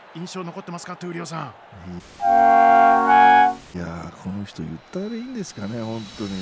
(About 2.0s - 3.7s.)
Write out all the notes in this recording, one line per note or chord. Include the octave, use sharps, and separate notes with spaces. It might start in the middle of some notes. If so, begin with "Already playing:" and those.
A#3 C#4 F#4 F5 G5
F#5 G#5